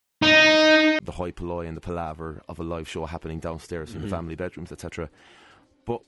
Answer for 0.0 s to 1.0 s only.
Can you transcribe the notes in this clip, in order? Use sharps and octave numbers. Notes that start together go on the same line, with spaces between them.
D#4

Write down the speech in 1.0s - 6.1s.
the hoi polloi and the palaver of a live show happening downstairs in the family bedrooms, etc. But